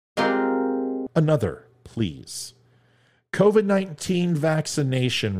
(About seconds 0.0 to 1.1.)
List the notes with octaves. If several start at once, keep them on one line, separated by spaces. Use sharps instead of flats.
G#3 C4 F4 G4 A#4